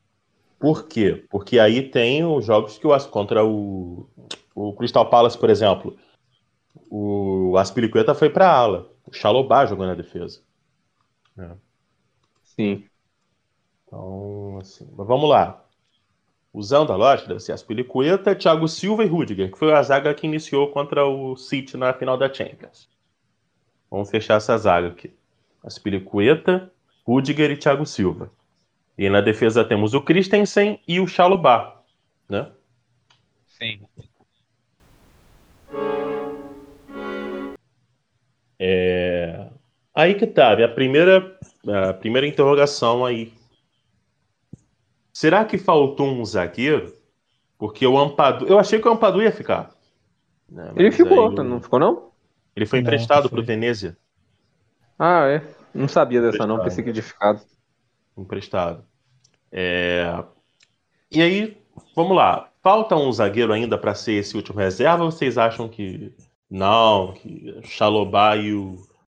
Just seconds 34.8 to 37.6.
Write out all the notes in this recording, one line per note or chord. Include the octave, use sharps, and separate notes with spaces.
D3 G#3 C#4 G#4 C#5
G#3 C#4 F#4 B4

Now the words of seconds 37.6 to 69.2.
É... Aí que tá, a primeira, a primeira interrogação aí Será que faltou um zagueiro? Porque o Ampadu. Eu achei que o Ampadu ia ficar. Né? Ele ficou, aí, não ficou, não? Ele foi emprestado para o Venezia. Ah, é. Não sabia dessa, não. Pensei que tinha ficado. Emprestado. É... E aí, vamos lá. Falta um zagueiro ainda para ser esse último reserva? Ou vocês acham que não, que Chalobah e o,